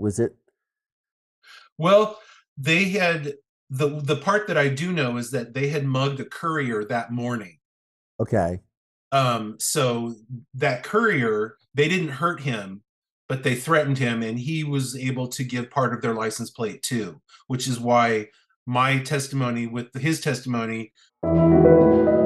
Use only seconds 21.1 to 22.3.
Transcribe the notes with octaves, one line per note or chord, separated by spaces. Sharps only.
E2 E4
E4
D#3 G#3 F#4
B4
A2
F#3 D#5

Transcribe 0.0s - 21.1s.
was it Well, they had the the part that I do know is that they had mugged a courier that morning. okay? Um, so that courier, they didn't hurt him, but they threatened him, and he was able to give part of their license plate too, which is why my testimony with his testimony